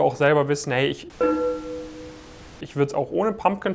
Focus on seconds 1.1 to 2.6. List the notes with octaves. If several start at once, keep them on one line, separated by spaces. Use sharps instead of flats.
D#4 B4